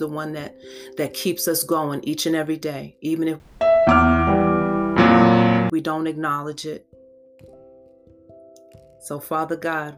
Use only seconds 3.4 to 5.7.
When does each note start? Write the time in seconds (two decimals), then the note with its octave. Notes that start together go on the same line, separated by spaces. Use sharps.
3.61 E5
3.87 E2 D6 F6
4.27 E3 G3
4.96 F2 A#2 F#3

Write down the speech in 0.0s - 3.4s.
the one that that keeps us going each and every day, even if